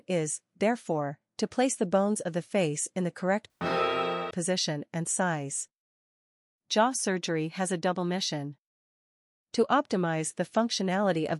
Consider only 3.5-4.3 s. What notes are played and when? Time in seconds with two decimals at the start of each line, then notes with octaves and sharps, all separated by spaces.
3.61 F2 B2 C4 D#4 A#4 E5